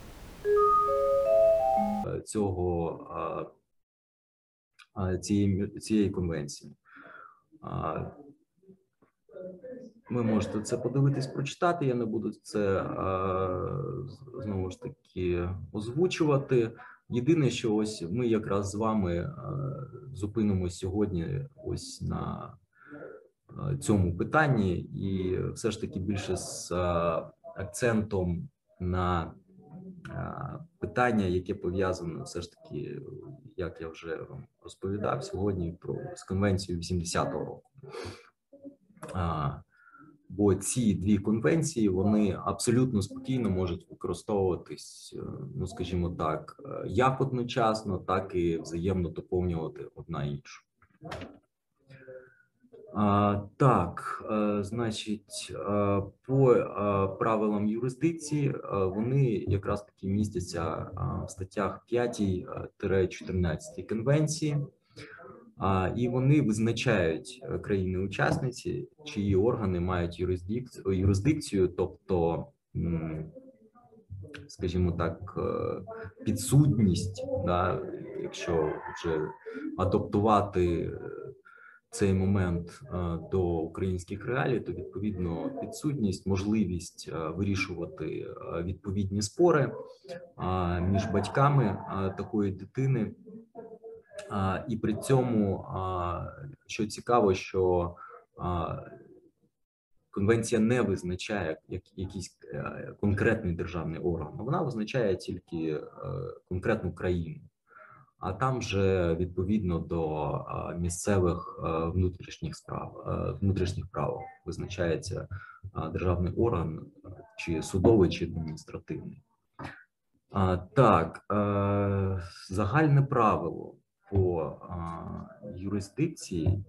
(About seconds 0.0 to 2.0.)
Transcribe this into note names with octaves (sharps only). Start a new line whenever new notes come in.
G#4
D#6
C#5
E5
G5
G#3